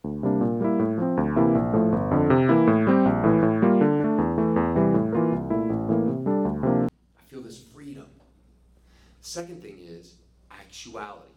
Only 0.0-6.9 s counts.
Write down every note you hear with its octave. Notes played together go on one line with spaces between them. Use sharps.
D2
C3 G3 A#3 D4
A#2
G3 A#3 E4
A2
F3 C4
D2
C3 E3 A#3 E4
A#1
A2 F3 A3
G1
F2 D3
C3
E3 A#3 E4
A2
G3 C4 G4
A#1
A2 E3
A2
G3 A#3 F4
D3
A3 D4
E2
E3 A3
E2
C3 E3 G3
A2
E3 A#3 F4 A#4
C2
A#2 A3 E4
A1
A2 E3 A#3
C3
G3 D4 A4
D2
C3 F3 A#3 D4